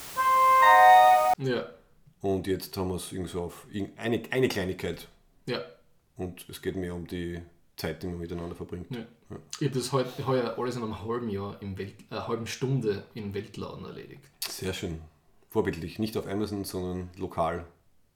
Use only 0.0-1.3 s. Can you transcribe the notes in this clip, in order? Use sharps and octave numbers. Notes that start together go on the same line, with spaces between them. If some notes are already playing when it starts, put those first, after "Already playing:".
C5
D#5 F#5 A#5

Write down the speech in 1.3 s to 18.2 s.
Ja. Und jetzt haben wir es irgendwie so auf eine, eine Kleinigkeit. Ja. Und es geht mehr um die Zeit, die man miteinander verbringt. ja. Ich habe das heut, heuer alles in einem halben Jahr, im Welt, äh, halben Stunde im Weltladen erledigt. Sehr schön. Vorbildlich. Nicht auf Amazon, sondern lokal.